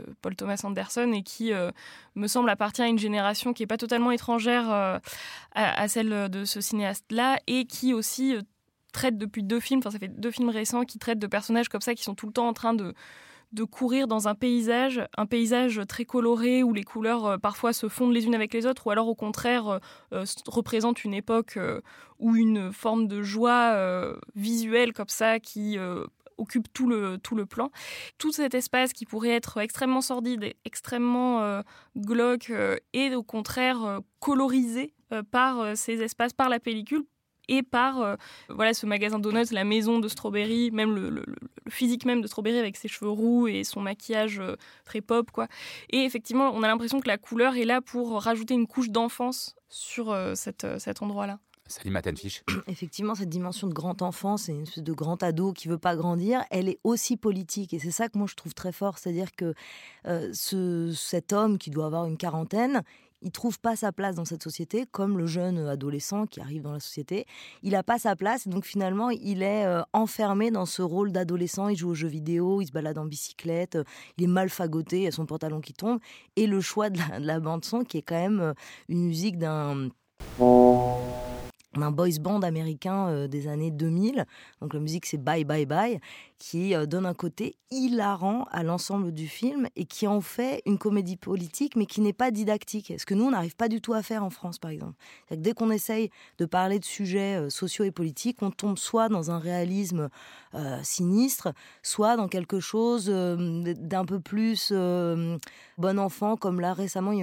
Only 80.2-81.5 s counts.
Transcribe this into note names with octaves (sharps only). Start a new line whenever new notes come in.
B2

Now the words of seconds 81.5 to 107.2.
un boys band américain euh, des années 2000. Donc la musique c'est Bye Bye Bye qui euh, donne un côté hilarant à l'ensemble du film et qui en fait une comédie politique mais qui n'est pas didactique. Ce que nous on n'arrive pas du tout à faire en France par exemple. Que dès qu'on essaye de parler de sujets euh, sociaux et politiques, on tombe soit dans un réalisme sinistre, soit dans quelque chose d'un peu plus bon enfant comme là récemment il y